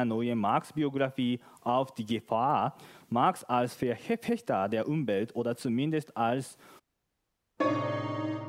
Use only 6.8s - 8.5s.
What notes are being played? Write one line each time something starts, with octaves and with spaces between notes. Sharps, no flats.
A2 C3 D4 D#4 C#5 C#6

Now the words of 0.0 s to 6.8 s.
neuen Marx-Biografie auf die Gefahr, Marx als Verfechter der Umwelt oder zumindest als